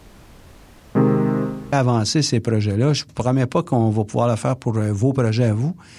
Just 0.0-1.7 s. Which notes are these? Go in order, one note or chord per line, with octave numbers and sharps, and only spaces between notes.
C3 D#3 G#3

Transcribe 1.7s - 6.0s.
avancer ces projets-là. Je ne promets pas qu'on va pouvoir le faire pour euh, vos projets à vous,